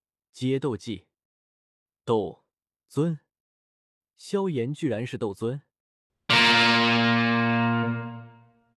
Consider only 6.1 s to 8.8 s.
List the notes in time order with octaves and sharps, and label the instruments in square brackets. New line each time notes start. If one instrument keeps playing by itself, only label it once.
[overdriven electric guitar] A#2 A#3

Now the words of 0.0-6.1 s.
阶斗技，斗尊。萧炎居然是斗尊，